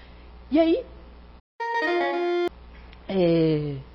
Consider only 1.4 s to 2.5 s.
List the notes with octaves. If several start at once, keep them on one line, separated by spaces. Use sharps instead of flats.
A#4
A#4
D#4
F4
C#4
F4